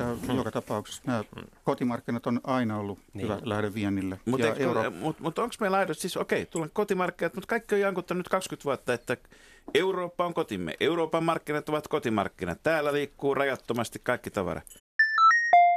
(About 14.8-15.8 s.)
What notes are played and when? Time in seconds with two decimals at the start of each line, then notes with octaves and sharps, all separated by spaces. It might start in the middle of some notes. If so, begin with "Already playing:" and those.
14.99 A6
15.18 E6
15.31 A#6
15.53 F5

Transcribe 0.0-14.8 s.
että joka tapauksessa nämä kotimarkkinat on aina ollut niin. hyvä lähde viennille. Mutta ja euro... mut, mut onko meillä aidosti, siis okei, tullaan kotimarkkinat, mutta kaikki on jankuttanut nyt 20 vuotta, että Eurooppa on kotimme. Euroopan markkinat ovat kotimarkkinat. Täällä liikkuu rajattomasti kaikki tavara.